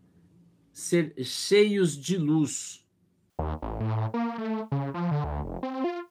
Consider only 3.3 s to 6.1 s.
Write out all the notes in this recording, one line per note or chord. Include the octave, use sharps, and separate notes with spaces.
D#2
A1
A2
A#3
A3
C#3
F3
D3
D2
F1
C4
F4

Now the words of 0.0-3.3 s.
ser cheios de luz.